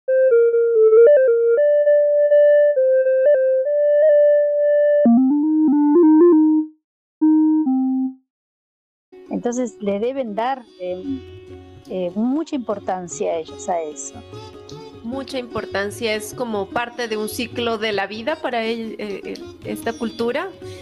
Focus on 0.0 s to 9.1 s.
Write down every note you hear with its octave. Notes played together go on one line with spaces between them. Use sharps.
C5
A#4
A#4
A4
A4
A#4
D5
C5
A#4
D5
D5
D5
C5
C5
D5
C5
D5
D#5
D5
A#3
C4
D4
D#4
C4
D4
F4
D#4
F4
D#4
D#4
C4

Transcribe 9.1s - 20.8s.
Entonces le deben dar eh, mucha importancia a ellos a eso mucha importancia, es como parte de un ciclo de la vida para esta cultura